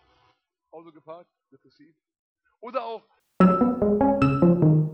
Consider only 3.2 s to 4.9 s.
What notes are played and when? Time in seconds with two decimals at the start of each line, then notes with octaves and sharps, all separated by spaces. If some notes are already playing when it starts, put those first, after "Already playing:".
3.40 F#3 E6
3.61 B3
3.82 G#3
4.01 C#4
4.22 C#3 E6
4.42 F3
4.62 D#3